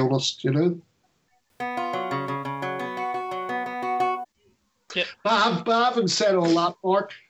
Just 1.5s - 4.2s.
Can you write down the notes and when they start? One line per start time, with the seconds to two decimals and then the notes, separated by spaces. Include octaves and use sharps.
1.60 B3
1.77 F4
1.93 F#3
2.11 C#3
2.28 C#3
2.45 C#3
2.62 F#3
2.79 B3
2.97 F#4
3.14 F#4
3.31 F#3
3.49 B3
3.66 B3
3.82 F#4
4.00 F#4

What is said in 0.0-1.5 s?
honest, you know.